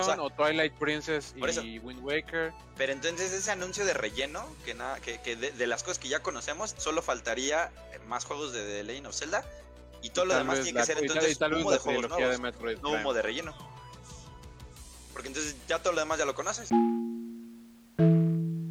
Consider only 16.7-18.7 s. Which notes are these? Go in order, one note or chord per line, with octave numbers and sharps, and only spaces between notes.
A#3 F4 G#5
E3 E4 A4 E5